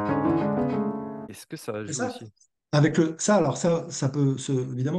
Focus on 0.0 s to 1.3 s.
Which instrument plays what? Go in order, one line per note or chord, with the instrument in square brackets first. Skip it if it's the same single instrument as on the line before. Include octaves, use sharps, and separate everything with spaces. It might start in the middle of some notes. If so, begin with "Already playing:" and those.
Already playing: [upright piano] G#2
[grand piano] D3 [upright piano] C#4
[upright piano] D3 [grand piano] E3
[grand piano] G#3 [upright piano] D4
[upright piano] C#3 [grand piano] B3
[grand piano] G#3 [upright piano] A3